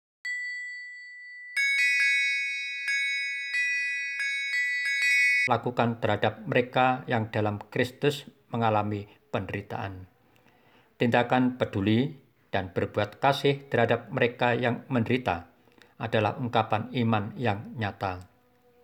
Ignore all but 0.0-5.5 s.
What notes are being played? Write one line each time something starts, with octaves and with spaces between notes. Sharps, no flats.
B6
G#6 C#7
B6 D#7
G#6 C#7
G#6 C#7
B6 D#7
G#6 C#7
B6
G#6 C#7
B6 D#7
C#7
B6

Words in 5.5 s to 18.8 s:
lakukan terhadap mereka yang dalam Kristus mengalami penderitaan. Tindakan peduli dan berbuat kasih terhadap mereka yang menderita adalah ungkapan iman yang nyata.